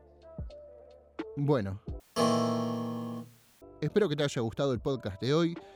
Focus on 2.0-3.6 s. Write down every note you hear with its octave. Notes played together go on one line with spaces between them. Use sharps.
A#2 D#3 E3 A3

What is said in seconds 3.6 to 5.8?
espero que te haya gustado el podcast de hoy